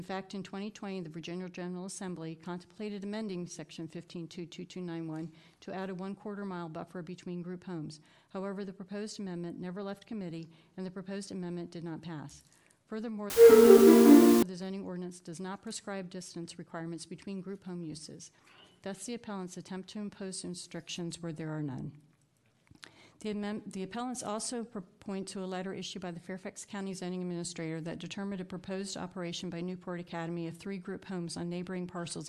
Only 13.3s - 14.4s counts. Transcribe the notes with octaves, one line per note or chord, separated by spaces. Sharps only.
A#4
A#3 A4
A4
G4
A#3
E4
D4 F4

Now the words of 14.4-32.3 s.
the zoning ordinance does not prescribe distance requirements between group home uses. Thus, the appellants attempt to impose restrictions where there are none. The, appellants also point to a letter issued by the Fairfax County Zoning Administrator that determined a proposed operation by Newport Academy of three group homes on neighboring parcels